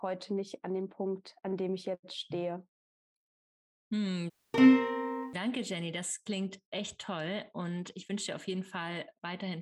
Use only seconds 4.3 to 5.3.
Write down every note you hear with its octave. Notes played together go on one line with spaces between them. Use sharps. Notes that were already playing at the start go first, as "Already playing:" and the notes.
C4 A#4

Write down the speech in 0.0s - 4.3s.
heute nicht an dem Punkt, an dem ich jetzt stehe. Hm,